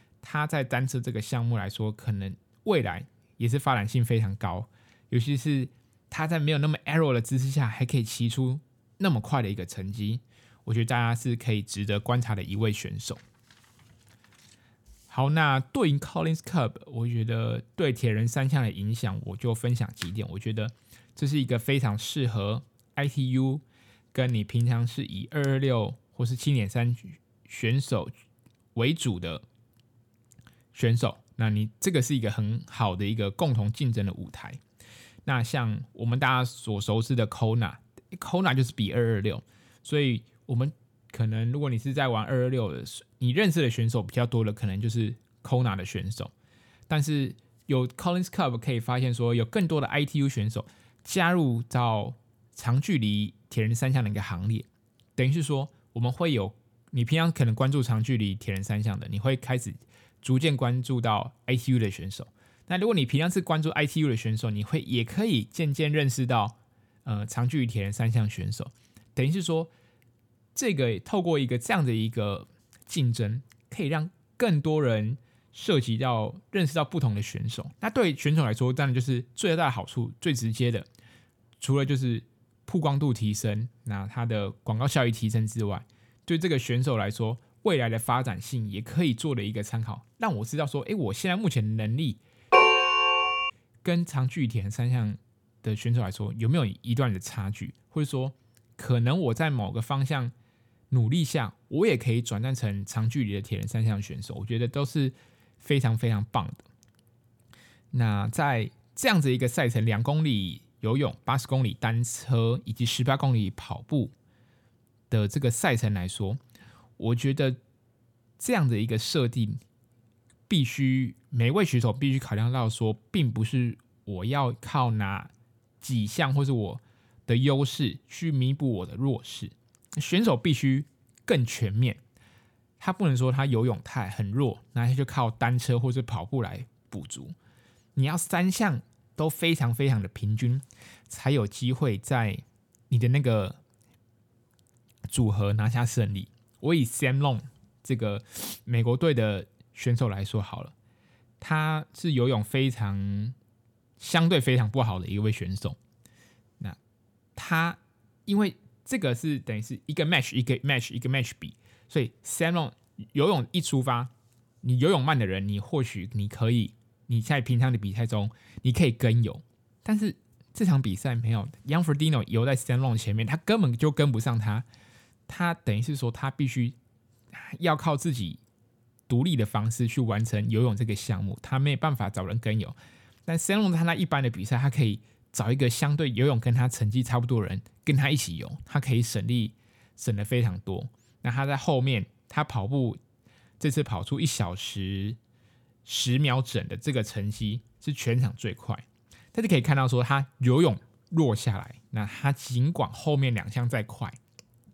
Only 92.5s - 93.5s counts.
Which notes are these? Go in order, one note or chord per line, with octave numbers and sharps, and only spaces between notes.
F#4 A4 C5 C#6 D7 F7